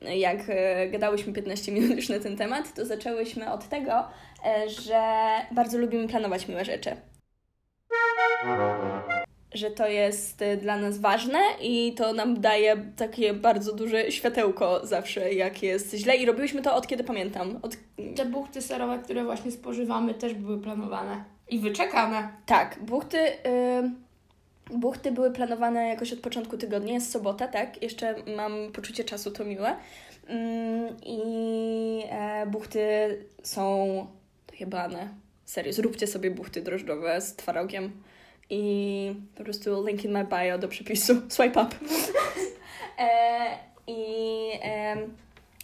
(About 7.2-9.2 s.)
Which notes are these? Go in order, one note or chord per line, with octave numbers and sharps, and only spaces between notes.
A#4
A#4 F#5
B2
G#2
G2
F5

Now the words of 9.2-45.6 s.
Że to jest e, dla nas ważne i to nam daje takie bardzo duże światełko zawsze, jak jest źle. I robiłyśmy to od kiedy pamiętam. Od, Te buchty serowe, które właśnie spożywamy, też były planowane. I wyczekane. Tak, buchty, y, buchty były planowane jakoś od początku tygodnia, jest sobota, tak? Jeszcze mam poczucie czasu, to miłe. Ym, I e, buchty są dojebane. Serio, zróbcie sobie buchty drożdżowe z twarogiem i po prostu link in my bio do przepisu. Swipe up. e, I em,